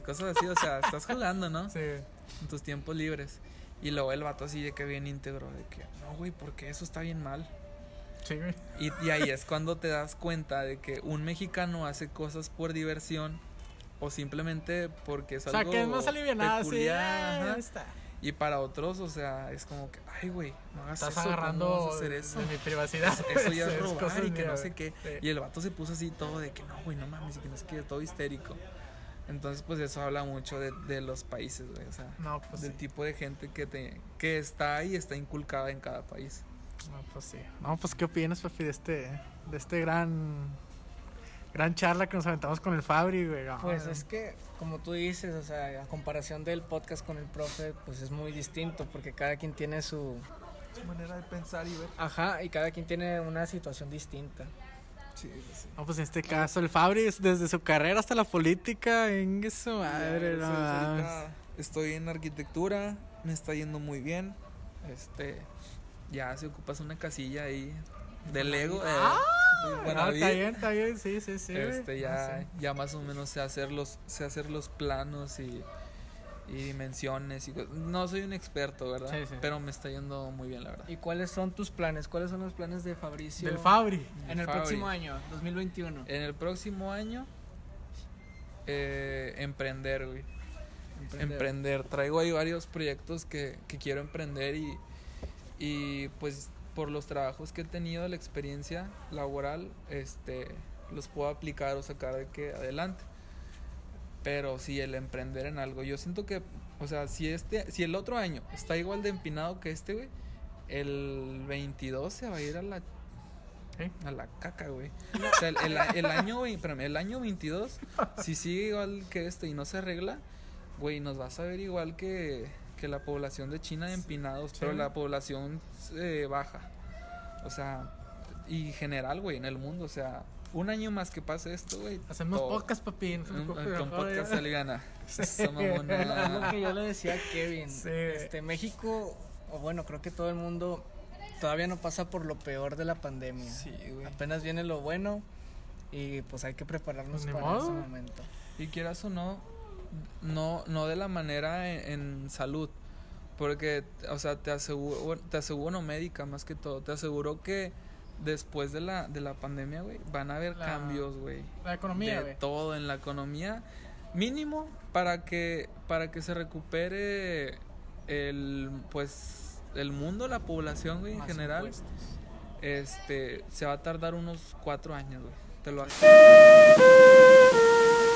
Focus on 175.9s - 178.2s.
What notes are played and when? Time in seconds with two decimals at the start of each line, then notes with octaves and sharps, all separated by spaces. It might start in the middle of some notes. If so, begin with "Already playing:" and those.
176.03 D#5
176.79 C5
177.54 A#4